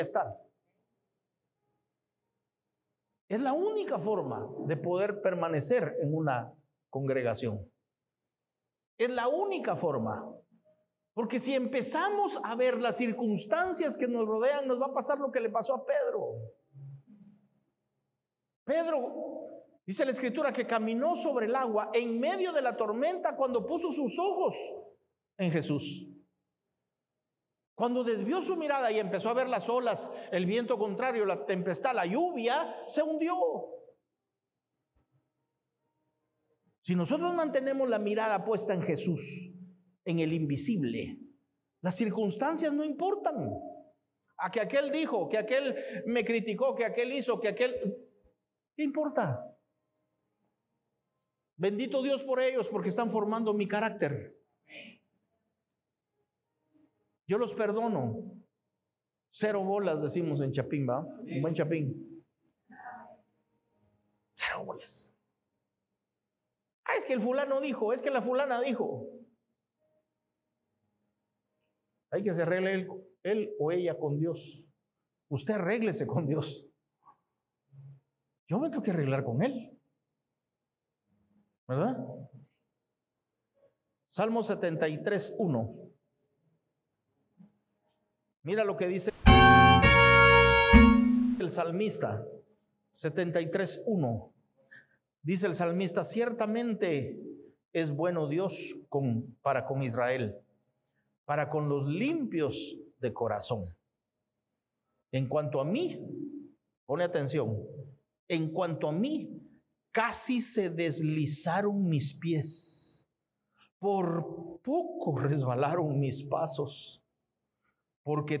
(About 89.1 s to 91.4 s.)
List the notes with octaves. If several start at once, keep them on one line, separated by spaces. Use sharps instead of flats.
F2 B2 A4 C#5 G5
B1 A#4 C#5
A3 B3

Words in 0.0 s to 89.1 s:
a estar. Es la única forma de poder permanecer en una congregación. Es la única forma. Porque si empezamos a ver las circunstancias que nos rodean, nos va a pasar lo que le pasó a Pedro. Pedro, dice la escritura, que caminó sobre el agua en medio de la tormenta cuando puso sus ojos en Jesús. Cuando desvió su mirada y empezó a ver las olas, el viento contrario, la tempestad, la lluvia, se hundió. Si nosotros mantenemos la mirada puesta en Jesús, en el invisible, las circunstancias no importan. A que aquel dijo, que aquel me criticó, que aquel hizo, que aquel... ¿Qué importa? Bendito Dios por ellos porque están formando mi carácter. Yo los perdono. Cero bolas, decimos en Chapín, ¿va? Buen Chapín. Cero bolas. Ah, es que el fulano dijo, es que la fulana dijo. Hay que se arregle él, él o ella con Dios. Usted arréglese con Dios. Yo me tengo que arreglar con Él. ¿Verdad? Salmo 73, 1. Mira lo que dice